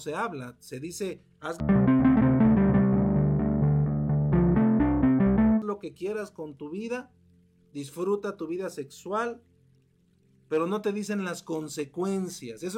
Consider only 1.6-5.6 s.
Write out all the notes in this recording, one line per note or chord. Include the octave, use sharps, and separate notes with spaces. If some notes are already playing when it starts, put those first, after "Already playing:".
Already playing: D2
G3
C3
C4
D2
C4
A3
C3 C4
D2 A3
G3
C3
G3
D2
D3
D2
D3
D2
D3
C2 F3
C3 A3
C2 D4
C3 C4
G3
C2
A3